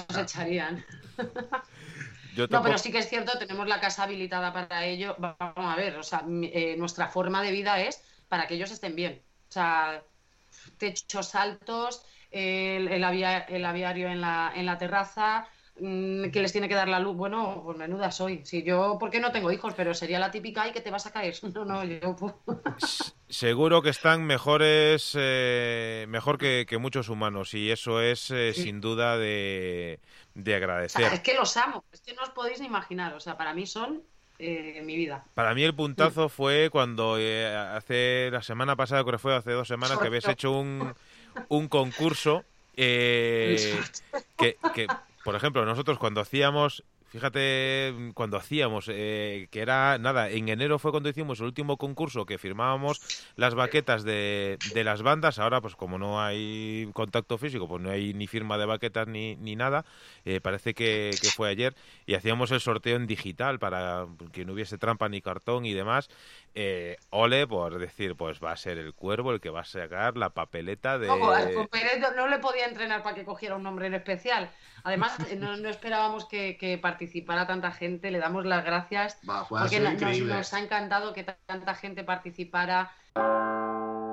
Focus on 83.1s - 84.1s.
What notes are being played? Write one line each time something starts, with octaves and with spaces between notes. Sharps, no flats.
A2 G4 C6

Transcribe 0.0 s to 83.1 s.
Nos echarían. No, pero sí que es cierto, tenemos la casa habilitada para ello. Vamos a ver, o sea, eh, nuestra forma de vida es para que ellos estén bien. O sea, techos altos, el, el, el aviario en la, en la terraza, Mm, que les tiene que dar la luz. Bueno, pues menuda soy. Si yo, porque no tengo hijos, pero sería la típica y que te vas a caer. No, no, yo. Seguro que están mejores, eh, mejor que, muchos humanos y eso es eh, sin duda de, agradecer. es que los amo, es que no os podéis ni imaginar. O sea, para mí son eh, mi vida. Para mí el puntazo fue cuando hace la semana pasada, creo que fue hace dos semanas, que habéis hecho un, un concurso que, que por ejemplo, nosotros cuando hacíamos fíjate cuando hacíamos, eh, que era, nada, en enero fue cuando hicimos el último concurso que firmábamos las baquetas de, de las bandas, ahora pues como no hay contacto físico, pues no hay ni firma de baquetas ni, ni nada, eh, parece que, que fue ayer, y hacíamos el sorteo en digital para que no hubiese trampa ni cartón y demás, eh, ole por decir, pues va a ser el cuervo el que va a sacar la papeleta de... Al no, no le podía entrenar para que cogiera un nombre en especial. Además, no, no esperábamos que, que participara tanta gente. Le damos las gracias Va, porque nos, increíble. nos ha encantado que tanta gente participara.